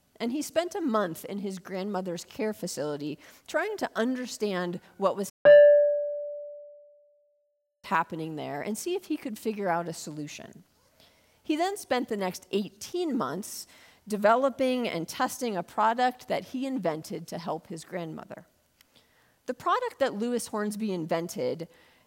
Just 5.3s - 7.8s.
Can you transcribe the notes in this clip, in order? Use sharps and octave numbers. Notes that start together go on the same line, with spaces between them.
D5